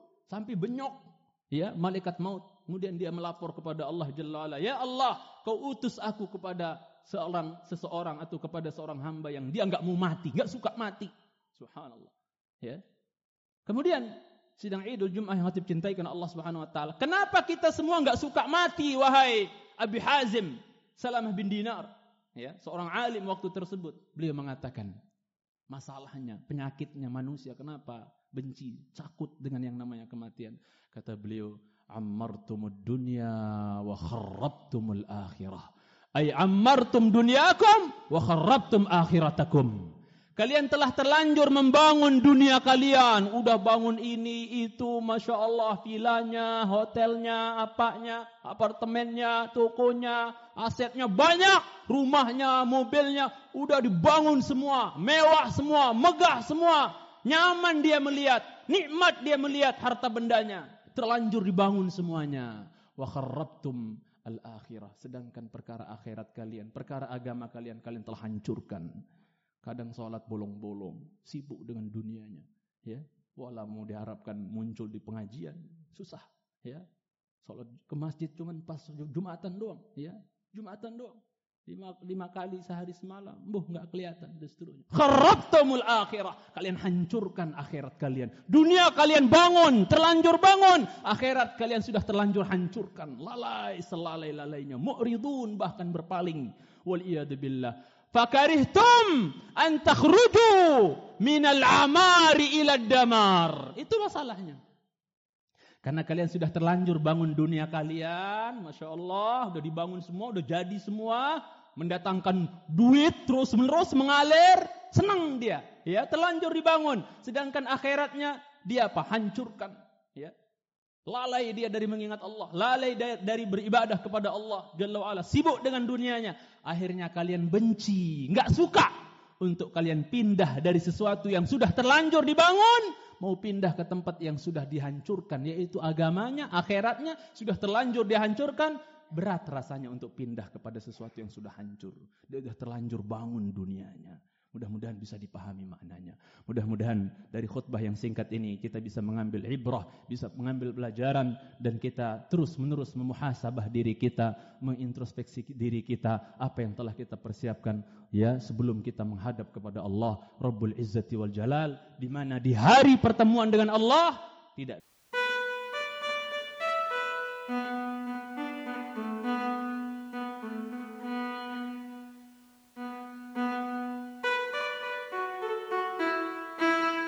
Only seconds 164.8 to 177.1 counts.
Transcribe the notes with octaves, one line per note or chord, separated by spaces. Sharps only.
B4
D5
D5
D5
E5
B4
B3
B3
D4
B3
A3
B3
B3
A3
B3
B3
B3
B3
B4
D5
B4
F#4
A4
F#4
E4
E4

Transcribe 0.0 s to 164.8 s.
sampai benyok ya malaikat maut kemudian dia melapor kepada Allah Jalla ya Allah kau utus aku kepada seorang seseorang atau kepada seorang hamba yang dia enggak mau mati enggak suka mati. Subhanallah. Ya. Kemudian sidang Idul Jumat yang hatib cintai karena Allah Subhanahu wa taala. Kenapa kita semua enggak suka mati wahai Abi Hazim Salamah bin Dinar? Ya seorang alim waktu tersebut. Beliau mengatakan masalahnya penyakitnya manusia kenapa benci, takut dengan yang namanya kematian. Kata beliau, "Ammartumud dunya wa kharrabtumul akhirah." Ay ammartum dunyakum wa kharrabtum akhiratakum. Kalian telah terlanjur membangun dunia kalian. Udah bangun ini, itu, Masya Allah, vilanya, hotelnya, apanya, apartemennya, tokonya, asetnya banyak. Rumahnya, mobilnya, udah dibangun semua. Mewah semua, megah semua. Nyaman dia melihat, nikmat dia melihat harta bendanya. Terlanjur dibangun semuanya. Wa kharrabtum al-akhirah. Sedangkan perkara akhirat kalian, perkara agama kalian, kalian telah hancurkan. Kadang sholat bolong-bolong, sibuk dengan dunianya. Ya, walau mau diharapkan muncul di pengajian, susah. Ya, sholat ke masjid cuma pas jumatan doang. Ya, jumatan doang. Lima, lima kali sehari semalam, buh nggak kelihatan seterusnya. Kharabtumul akhirah, kalian hancurkan akhirat kalian. Dunia kalian bangun, terlanjur bangun, akhirat kalian sudah terlanjur hancurkan. Lalai selalai lalainya, mu'ridun bahkan berpaling. Wal billah fakarihtum an takhruju minal amari ila damar. Itu masalahnya. Karena kalian sudah terlanjur bangun dunia kalian, Masya Allah, udah dibangun semua, udah jadi semua, mendatangkan duit terus menerus mengalir, senang dia, ya terlanjur dibangun. Sedangkan akhiratnya dia apa? Hancurkan, ya. Lalai dia dari mengingat Allah. Lalai dari beribadah kepada Allah. Jalla wa'ala. Sibuk dengan dunianya. Akhirnya kalian benci. Nggak suka. Untuk kalian pindah dari sesuatu yang sudah terlanjur dibangun. Mau pindah ke tempat yang sudah dihancurkan. Yaitu agamanya, akhiratnya. Sudah terlanjur dihancurkan. Berat rasanya untuk pindah kepada sesuatu yang sudah hancur. Dia sudah terlanjur bangun dunianya. Mudah-mudahan bisa dipahami maknanya. Mudah-mudahan dari khutbah yang singkat ini kita bisa mengambil ibrah, bisa mengambil pelajaran dan kita terus-menerus memuhasabah diri kita, mengintrospeksi diri kita apa yang telah kita persiapkan ya sebelum kita menghadap kepada Allah Rabbul Izzati wal Jalal di mana di hari pertemuan dengan Allah tidak